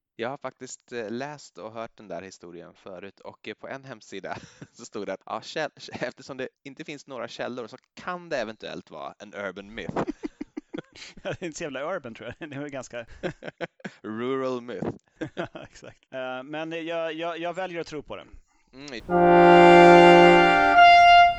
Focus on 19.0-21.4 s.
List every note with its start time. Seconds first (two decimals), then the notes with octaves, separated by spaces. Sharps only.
19.10 F3 D4 G4 F5
20.74 F5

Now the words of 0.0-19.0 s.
Jag har faktiskt eh, läst och hört den där historien förut och eh, på en hemsida så stod det att ja, käll, eftersom det inte finns några källor så kan det eventuellt vara en urban myth. det är inte så jävla urban tror jag. Det är ganska... Rural myth. exakt. Eh, men jag, jag, jag, väljer att tro på den. Mm,